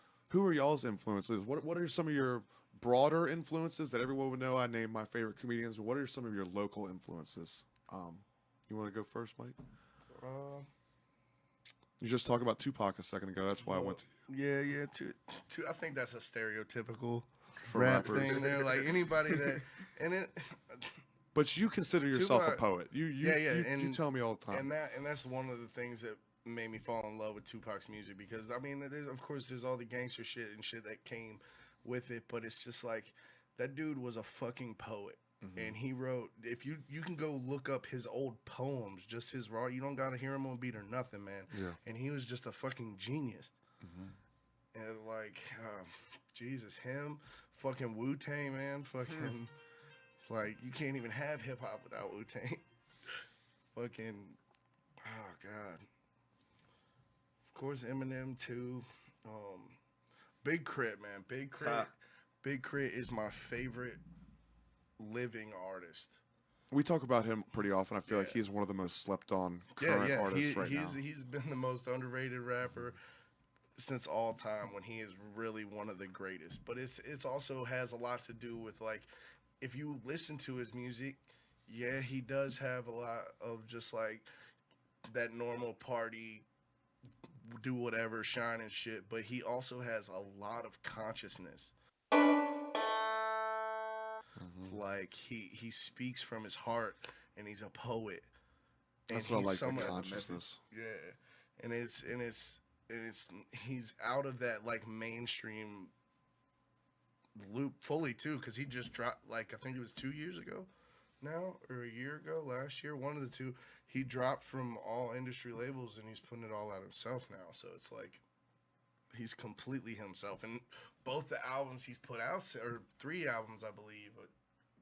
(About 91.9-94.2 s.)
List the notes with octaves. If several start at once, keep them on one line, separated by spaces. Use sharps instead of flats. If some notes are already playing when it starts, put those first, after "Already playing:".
C#4 D4 B4 B5
A3